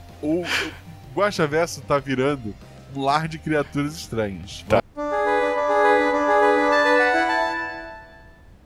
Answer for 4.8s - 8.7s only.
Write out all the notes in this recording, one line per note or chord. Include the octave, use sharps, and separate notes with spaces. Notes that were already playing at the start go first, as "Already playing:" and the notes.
D4
G#4
B4
D4
D4
G#4
B4
D4
D4
G#4
B4
D4
A5
B4
F#5
E4
A5